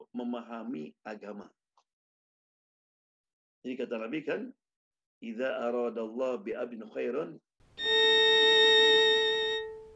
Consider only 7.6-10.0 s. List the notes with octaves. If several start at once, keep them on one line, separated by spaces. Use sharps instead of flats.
A4 A#6